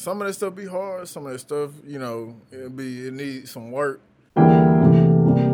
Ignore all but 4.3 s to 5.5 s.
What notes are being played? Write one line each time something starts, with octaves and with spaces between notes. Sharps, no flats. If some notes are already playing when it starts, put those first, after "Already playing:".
E2 D3 G3 A#3 E4 G5
C3 E3 A3
C3 G3 A#3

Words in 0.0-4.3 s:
some of that stuff be hard. Some of that stuff, you know, it be it needs some work.